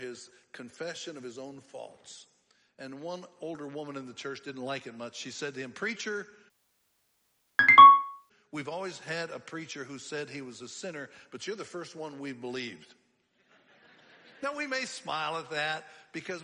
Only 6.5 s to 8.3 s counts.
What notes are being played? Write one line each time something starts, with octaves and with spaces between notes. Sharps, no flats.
G#6
C7
C#6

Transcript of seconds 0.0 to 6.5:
his confession of his own faults. And one older woman in the church didn't like it much. She said to him, Preacher,